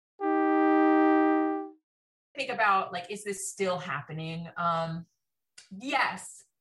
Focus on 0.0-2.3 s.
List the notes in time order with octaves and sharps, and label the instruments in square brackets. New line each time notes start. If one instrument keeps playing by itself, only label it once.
[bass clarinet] D#4 [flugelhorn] G4